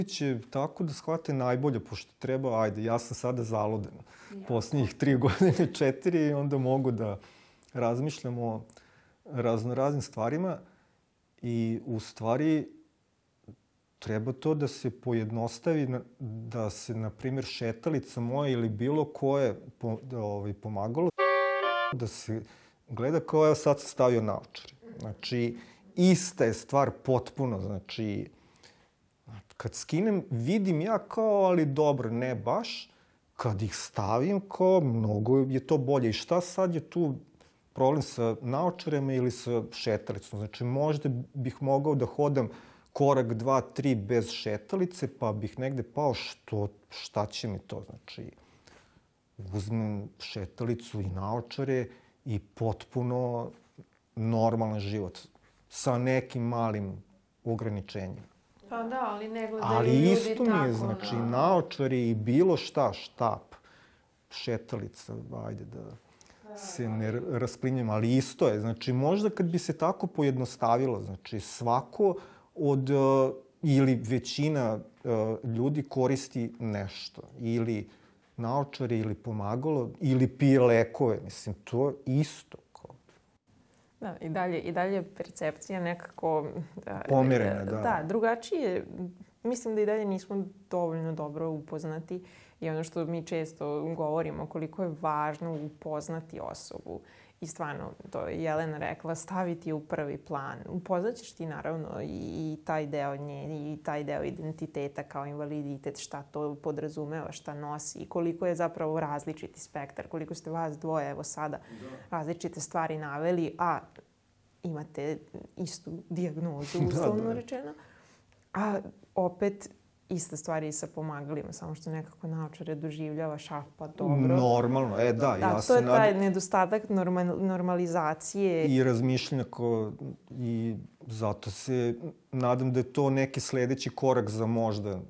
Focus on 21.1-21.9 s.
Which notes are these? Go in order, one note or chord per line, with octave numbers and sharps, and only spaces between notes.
G4 C#5
F4 D5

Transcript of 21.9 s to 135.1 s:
da se gleda kao ja sad sam stavio naočare. Znači, ista je stvar potpuno, znači, kad skinem, vidim ja kao, ali dobro, ne baš, kad ih stavim, kao, mnogo je to bolje. I šta sad je tu problem sa naočarema ili sa šetalicom? Znači, možda bih mogao da hodam korak, dva, tri bez šetalice, pa bih negde pao, što, šta će mi to? Znači, uzmem šetalicu i naočare i potpuno normalan život sa nekim malim ograničenjima. Pa da, ali ne gledaju ali ljudi isto mi je, tako, znači, da. naočari i bilo šta, štap, šetalica, ajde da se ne rasplinjem, ali isto je. Znači, možda kad bi se tako pojednostavilo, znači, svako od, uh, ili većina uh, ljudi koristi nešto, ili naočare, ili pomagalo, ili pije lekove, mislim, to isto. Da, i dalje, i dalje percepcija nekako... Da, Pomirena, da. Da, drugačije. Mislim da i dalje nismo dovoljno dobro upoznati i ono što mi često govorimo, koliko je važno upoznati osobu. I stvarno, to je Jelena rekla, staviti je u prvi plan. Upoznaćeš ti naravno i, i taj deo nje, i taj deo identiteta kao invaliditet, šta to podrazumeva, šta nosi i koliko je zapravo različiti spektar, koliko ste vas dvoje, evo sada, da. različite stvari naveli, a imate istu diagnozu, uslovno da, da. rečeno. A opet ista stvar i sa pomagalima, samo što nekako naočare doživljava šapa dobro. Normalno, e da, da ja. Da, to je taj nad... nedostatak normal, normalizacije. I razmišljanja ko, i zato se nadam da je to neki sledeći korak za možda,